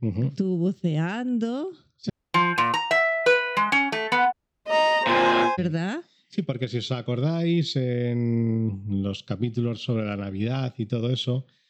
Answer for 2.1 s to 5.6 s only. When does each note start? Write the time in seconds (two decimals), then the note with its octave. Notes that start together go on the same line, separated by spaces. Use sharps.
2.34 F3
2.58 A#2
2.74 A#5
2.91 E5
3.26 B4
3.57 G#3
3.72 C#4
3.92 A3
4.12 B3
4.68 D#5 A#5
5.07 A#2 C4 C5 G#5